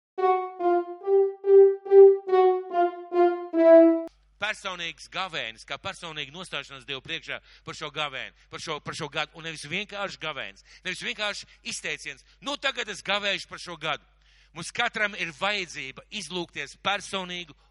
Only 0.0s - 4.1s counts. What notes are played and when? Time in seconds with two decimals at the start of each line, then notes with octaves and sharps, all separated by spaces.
0.18 F#4
0.60 F4
1.02 G4
1.45 G4
1.86 G4
2.28 F#4
2.70 F4
3.12 F4
3.54 E4